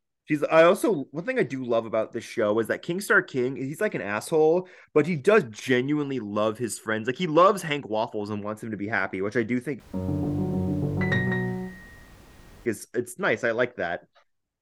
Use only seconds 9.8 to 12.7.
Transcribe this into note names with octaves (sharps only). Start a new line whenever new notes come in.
F#2
D3
G1
F#3
F#2
D3
G1
F#3 B6
B2 A#6
F#3 A#6